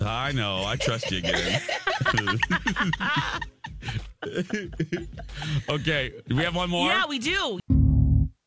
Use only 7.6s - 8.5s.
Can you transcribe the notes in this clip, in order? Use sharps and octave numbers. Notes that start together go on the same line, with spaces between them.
G#1 D2 A2 C4